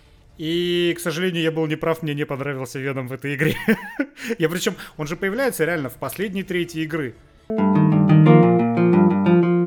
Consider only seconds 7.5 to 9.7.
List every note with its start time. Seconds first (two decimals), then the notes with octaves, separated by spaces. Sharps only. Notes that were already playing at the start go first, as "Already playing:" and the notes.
Already playing: A3
7.58 G2
7.75 D#3
7.92 G2
8.09 D#3
8.26 F3 A#3
8.43 A#2
8.59 A#2
8.77 F3
8.93 G2
9.11 G2
9.26 F3
9.43 F3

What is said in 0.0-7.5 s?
И, к сожалению, я был неправ, мне не понравился Веном в этой игре. я причем, он же появляется реально в последней трети игры.